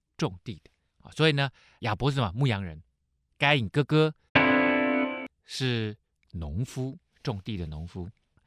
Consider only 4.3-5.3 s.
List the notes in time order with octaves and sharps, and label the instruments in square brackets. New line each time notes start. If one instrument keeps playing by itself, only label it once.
[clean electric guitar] B3 C4 D4 E4 F4 A4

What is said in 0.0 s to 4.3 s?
种地的啊，所以呢，亚伯是什么？牧羊人，该隐哥哥